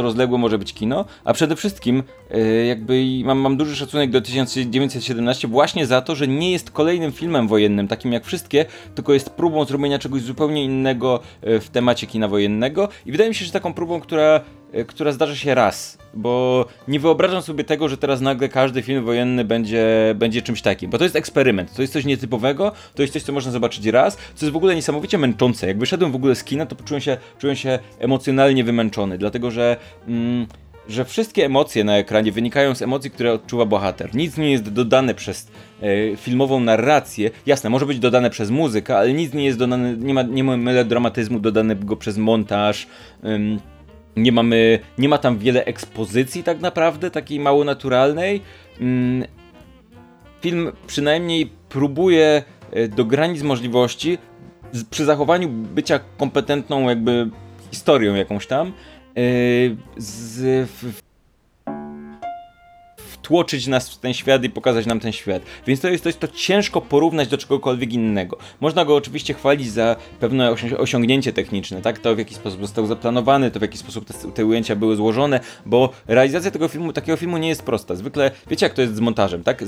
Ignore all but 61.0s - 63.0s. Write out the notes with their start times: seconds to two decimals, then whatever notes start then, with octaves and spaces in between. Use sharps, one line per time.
61.67 D2
62.22 F5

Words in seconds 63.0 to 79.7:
wtłoczyć nas w ten świat i pokazać nam ten świat. Więc to jest coś, to ciężko porównać do czegokolwiek innego. Można go oczywiście chwalić za pewne osiągnięcie techniczne, tak? To w jaki sposób został zaplanowany, to w jaki sposób te, te ujęcia były złożone, bo realizacja tego filmu, takiego filmu nie jest prosta. Zwykle, wiecie jak to jest z montażem, tak?